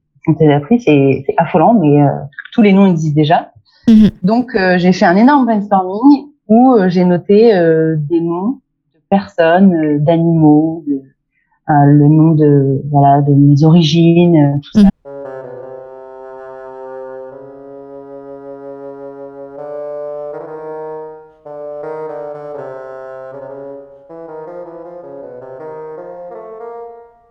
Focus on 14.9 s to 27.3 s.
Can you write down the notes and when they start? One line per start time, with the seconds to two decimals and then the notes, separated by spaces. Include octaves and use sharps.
15.05 C#3
15.25 C3
15.43 B2
15.56 B2
15.62 C3
17.31 C#3
19.57 D3
20.33 D#3
20.40 E3
20.47 D#3
21.46 D3
21.83 D#3
22.08 D3
22.34 D3
22.54 C#3
22.58 C3
23.33 C#3
23.41 C3
23.49 C#3
24.09 E3
24.28 D#3
24.47 F3
24.65 E3
24.84 F3
25.03 C#3
25.22 B2
25.41 C3
25.59 D#3
25.97 F3
26.30 A#3
26.35 A3
26.60 A#3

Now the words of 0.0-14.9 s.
Sont déjà pris, c'est c'est affolant, mais euh, tous les noms existent déjà. Mhm. Donc, j'ai fait un énorme brainstorming où j'ai noté des noms de personnes, d'animaux, le nom de voilà de mes origines, tout ça.